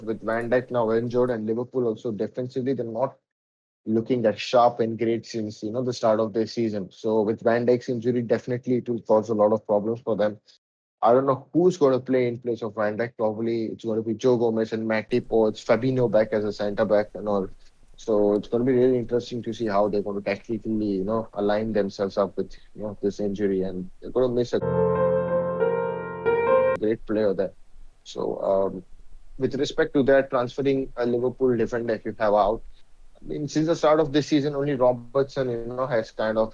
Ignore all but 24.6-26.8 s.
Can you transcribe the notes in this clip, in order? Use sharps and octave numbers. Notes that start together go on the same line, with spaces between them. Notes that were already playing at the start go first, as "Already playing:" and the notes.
Already playing: F2 C3 F3 A4 A#4 C5
A4
C5
C5
A#4
A#4
C5